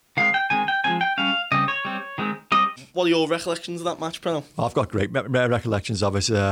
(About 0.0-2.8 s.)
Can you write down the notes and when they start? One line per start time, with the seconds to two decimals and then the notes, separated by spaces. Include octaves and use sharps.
0.17 D#3 G#3 C4 F5
0.34 G5
0.50 D#3 G#3 C4 G#5
0.68 G5
0.84 F3 G#3 C4 G#5
1.01 G5
1.18 G3 C#4 F5
1.52 C#3 G3 C4 D#5
1.68 C#5
1.85 G3 C4
2.18 D#3 G#3 C4
2.52 G3 C4 D#5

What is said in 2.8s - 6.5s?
what are your recollections of that match, Prenno? I've got great me- me- recollections of it